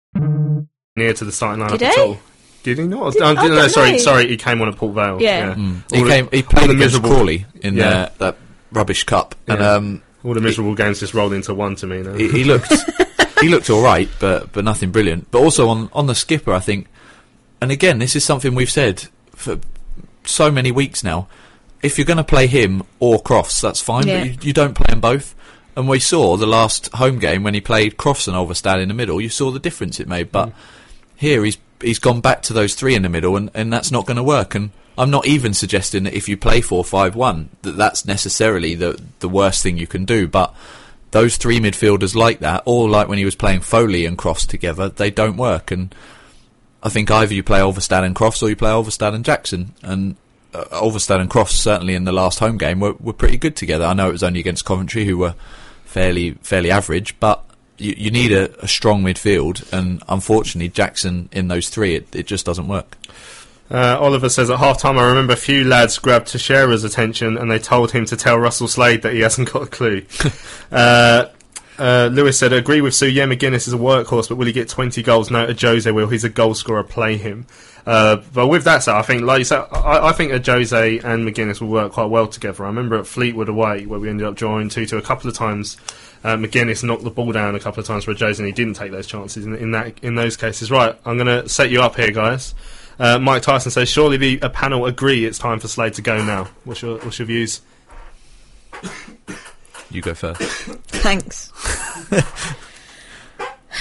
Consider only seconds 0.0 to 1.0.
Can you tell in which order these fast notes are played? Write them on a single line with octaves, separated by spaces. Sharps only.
G3 D3 D#3